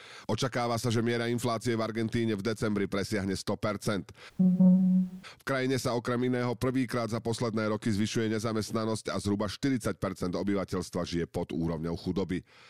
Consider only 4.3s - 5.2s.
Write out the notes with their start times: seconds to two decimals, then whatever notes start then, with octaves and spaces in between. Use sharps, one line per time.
4.39 F#3
4.59 F#3